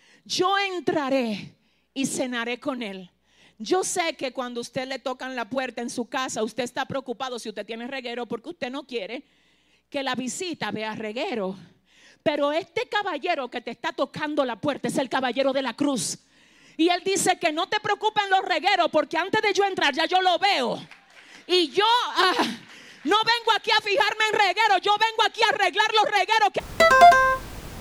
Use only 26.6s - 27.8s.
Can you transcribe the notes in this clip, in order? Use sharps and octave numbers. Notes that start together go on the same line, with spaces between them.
E5
C5
F5
C5